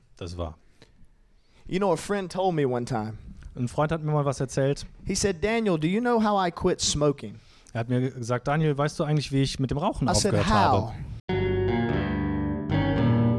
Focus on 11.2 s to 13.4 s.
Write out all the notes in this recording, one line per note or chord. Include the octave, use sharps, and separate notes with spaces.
G1 F#3
A#2
D2 G2
G1 D#3 C#4
E2 G2 A#2